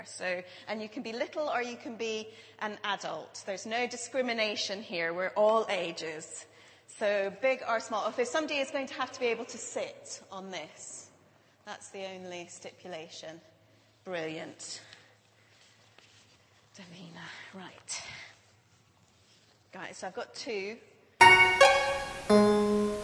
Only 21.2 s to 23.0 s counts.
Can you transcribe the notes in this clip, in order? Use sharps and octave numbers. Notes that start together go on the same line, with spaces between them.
F#4 A#5 A#6 C#7 F7
C#5 G5 G#5
G#3